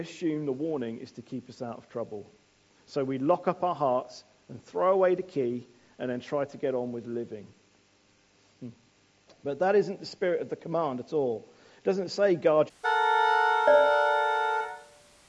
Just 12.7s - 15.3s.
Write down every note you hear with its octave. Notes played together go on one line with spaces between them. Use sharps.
A4 A#4 F#5
D5